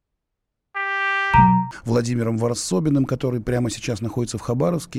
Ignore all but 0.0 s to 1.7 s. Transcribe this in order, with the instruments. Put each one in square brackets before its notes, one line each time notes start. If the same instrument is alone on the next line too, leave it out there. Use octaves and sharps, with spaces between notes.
[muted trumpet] G4
[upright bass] B2 F#3 [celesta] A#5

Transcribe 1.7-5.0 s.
Владимиром Варсобиным, который прямо сейчас находится в Хабаровске,